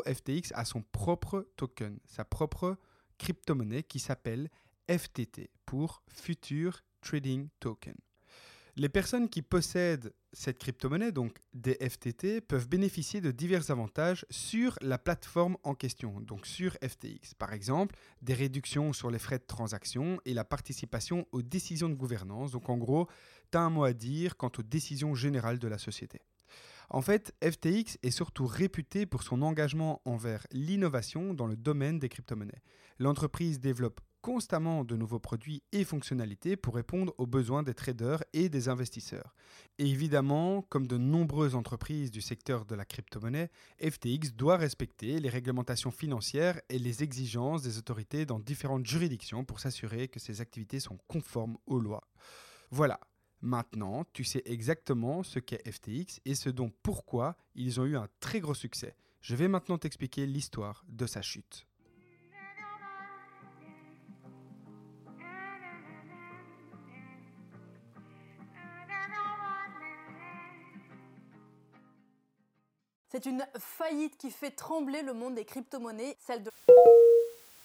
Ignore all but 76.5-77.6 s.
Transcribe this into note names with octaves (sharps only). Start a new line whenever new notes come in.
B4
F5
A#4